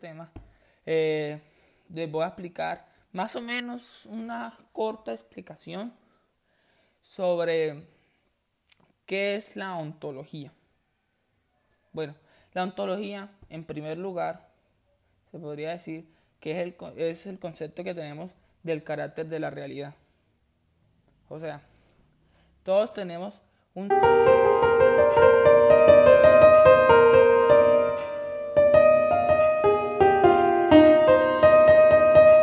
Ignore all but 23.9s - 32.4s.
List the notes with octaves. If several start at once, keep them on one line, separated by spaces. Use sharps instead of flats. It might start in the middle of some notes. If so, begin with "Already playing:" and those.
Already playing: G4 G#4
A#4
C5
G#4
A#4
C5
D5
A#4
C5
D5
D#5
D5
C5
D#5
D#5
C5
A#4
C5
D5
D5
D#5
F5
D#5
G#4
G4
F4
D#4
C5
D#5
D#5
D#5
D#5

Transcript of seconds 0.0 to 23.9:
tema, eh, les voy a explicar más o menos una corta explicación sobre qué es la ontología. Bueno, la ontología, en primer lugar, se podría decir que es el, es el concepto que tenemos del carácter de la realidad. O sea, todos tenemos un